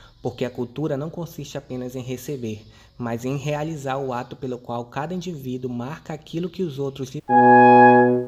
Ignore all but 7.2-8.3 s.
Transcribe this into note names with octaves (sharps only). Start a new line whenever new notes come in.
B2 G#5